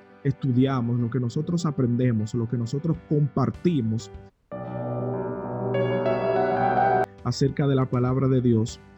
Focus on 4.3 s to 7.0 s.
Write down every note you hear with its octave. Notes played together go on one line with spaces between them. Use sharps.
B1 D5
B1
B2
G3
B1
B1
B2
G3
B1 C#5
B1
B2 E5
G3
B1 F#5
B1
G5
B2
F#5
G3